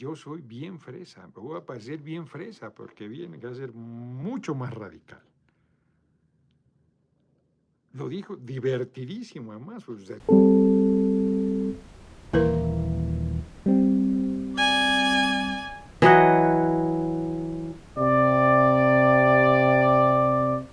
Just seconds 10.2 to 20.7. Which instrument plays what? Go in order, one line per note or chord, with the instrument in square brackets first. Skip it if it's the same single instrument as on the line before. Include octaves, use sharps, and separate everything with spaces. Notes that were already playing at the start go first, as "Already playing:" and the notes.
[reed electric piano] G3 C4 A4
[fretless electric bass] D#1 E3 A#3 [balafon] E4 A#4 B4
[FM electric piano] G3 C4
[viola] D5 G#5
[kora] E3 F#3 D#5 F#5
[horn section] C3 D5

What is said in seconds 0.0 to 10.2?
yo soy bien fresa, me voy a parecer bien fresa porque viene a ser mucho más radical. Lo dijo divertidísimo, además,